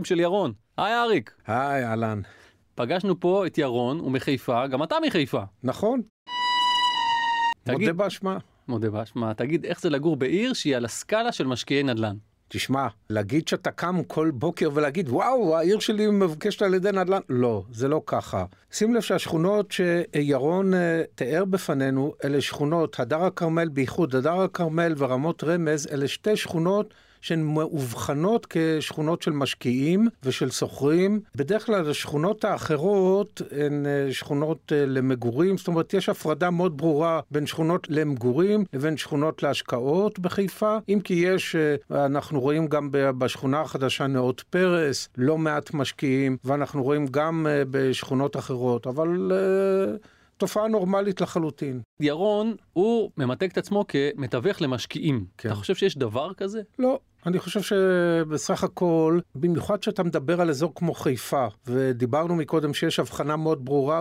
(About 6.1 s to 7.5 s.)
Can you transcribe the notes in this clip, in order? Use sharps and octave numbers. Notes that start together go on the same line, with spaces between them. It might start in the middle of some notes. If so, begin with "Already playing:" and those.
B5
A#5